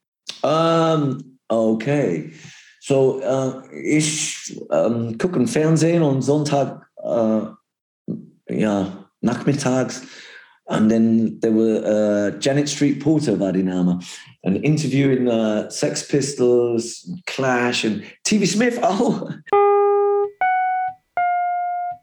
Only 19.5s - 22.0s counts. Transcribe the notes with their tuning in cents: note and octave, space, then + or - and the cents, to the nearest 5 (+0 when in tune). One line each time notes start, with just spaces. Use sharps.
G#4 -40
F#5 +5
F5 +25